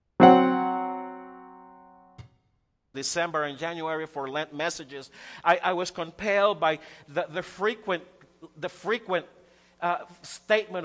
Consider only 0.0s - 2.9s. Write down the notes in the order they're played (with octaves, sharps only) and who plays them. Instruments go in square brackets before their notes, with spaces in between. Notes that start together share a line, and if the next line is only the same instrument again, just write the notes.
[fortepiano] F#3 C4 F#5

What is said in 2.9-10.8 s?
December and January for Lent messages. I, I was compelled by the, the frequent, the frequent uh, statement